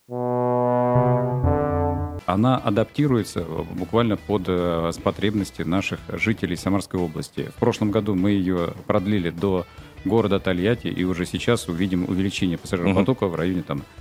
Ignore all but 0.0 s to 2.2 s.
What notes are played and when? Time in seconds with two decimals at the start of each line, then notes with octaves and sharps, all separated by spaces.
0.10 B2
0.95 C3
1.43 F2 D3